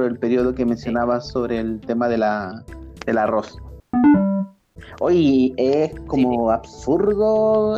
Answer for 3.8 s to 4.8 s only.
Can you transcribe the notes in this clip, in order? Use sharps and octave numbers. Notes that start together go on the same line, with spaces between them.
B3
D4
G3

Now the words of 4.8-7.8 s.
Oye, es como absurdo